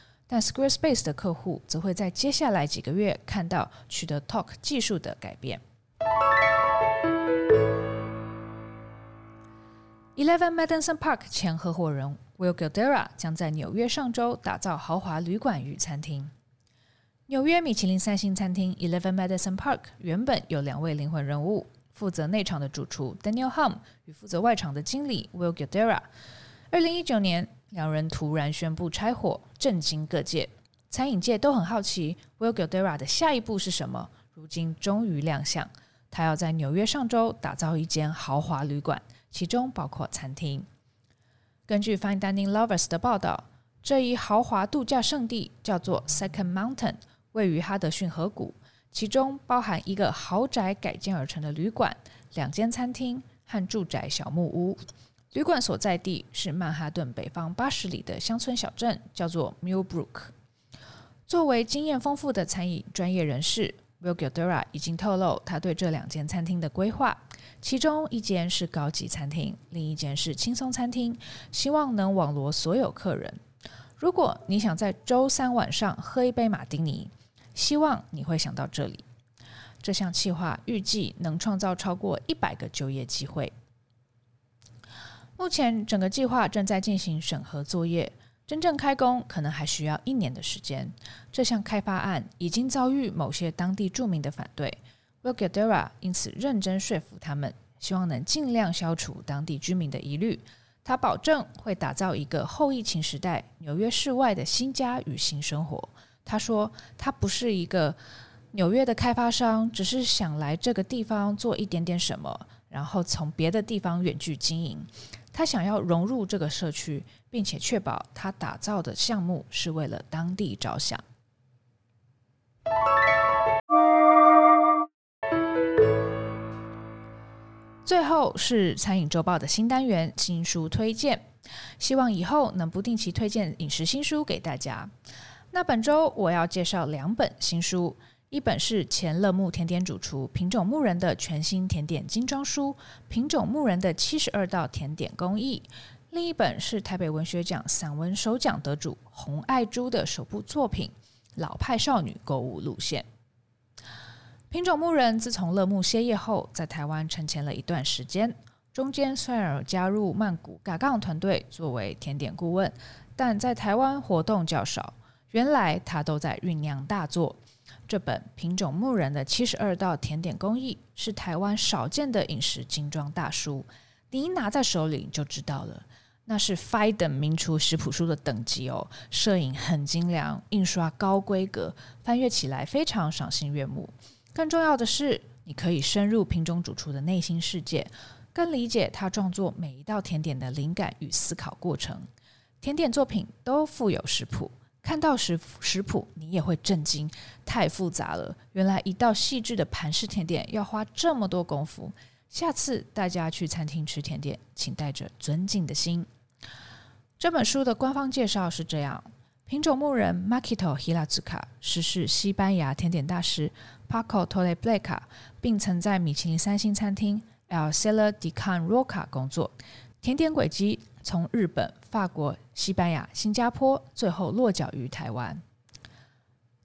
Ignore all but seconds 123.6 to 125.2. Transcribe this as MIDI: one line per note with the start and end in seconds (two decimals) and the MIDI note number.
123.70 124.80 63
123.70 124.80 77
123.70 124.80 86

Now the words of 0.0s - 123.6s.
但 Squarespace 的客户则会在接下来几个月看到取得 Talk 技术的改变。Eleven Madison Park 前合伙人 Will Guidara 将在纽约上周打造豪华旅馆与餐厅。纽约米其林三星餐厅 Eleven Madison Park 原本有两位灵魂人物，负责内场的主厨 Daniel Hum 与负责外场的经理 Will Guidara。二零一九年，两人突然宣布拆伙，震惊各界。餐饮界都很好奇 Will Guidara 的下一步是什么。如今终于亮相，他要在纽约上周打造一间豪华旅馆。其中包括餐厅。根据 Fine Dining Lovers 的报道，这一豪华度假胜地叫做 Second Mountain，位于哈德逊河谷，其中包含一个豪宅改建而成的旅馆、两间餐厅和住宅小木屋。旅馆所在地是曼哈顿北方八十里的乡村小镇，叫做 Millbrook。作为经验丰富的餐饮专业人士，Will Guidara 已经透露他对这两间餐厅的规划。其中一间是高级餐厅，另一间是轻松餐厅，希望能网罗所有客人。如果你想在周三晚上喝一杯马丁尼，希望你会想到这里。这项计划预计能创造超过一百个就业机会。目前整个计划正在进行审核作业，真正开工可能还需要一年的时间。这项开发案已经遭遇某些当地住民的反对。Will Guidara 因此认真说服他们，希望能尽量消除当地居民的疑虑。他保证会打造一个后疫情时代纽约市外的新家与新生活。他说：“他不是一个纽约的开发商，只是想来这个地方做一点点什么，然后从别的地方远距经营。他想要融入这个社区，并且确保他打造的项目是为了当地着想。”